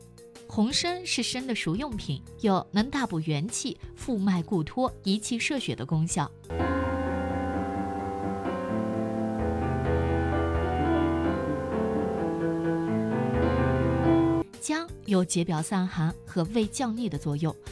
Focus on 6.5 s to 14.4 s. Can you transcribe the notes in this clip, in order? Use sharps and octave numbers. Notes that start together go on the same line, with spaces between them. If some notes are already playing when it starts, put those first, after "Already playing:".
Already playing: E2
F#2 C4
F#2
F#3
F#2
G2
G2
G2
G2
F#3 C4
A2
A2
A2
E2
C3
E2
E3
E2 D4
E2
F#4
D3
E4
D4
D3
G2 C4
D3
F#3 A3
G2
E3
E3
E3
A2
C3 B3
E2
C4
C3
E3
D3 E4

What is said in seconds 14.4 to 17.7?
姜有解表散寒和胃降逆的作用，